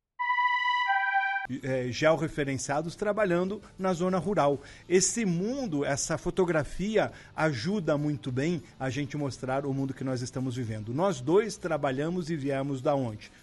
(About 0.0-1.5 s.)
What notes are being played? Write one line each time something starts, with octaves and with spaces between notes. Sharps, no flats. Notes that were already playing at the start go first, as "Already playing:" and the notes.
B5
G5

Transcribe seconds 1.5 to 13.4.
é, georreferenciados trabalhando na zona rural. Esse mundo, essa fotografia ajuda muito bem a gente mostrar o mundo que nós estamos vivendo. Nós dois trabalhamos e viemos da onde?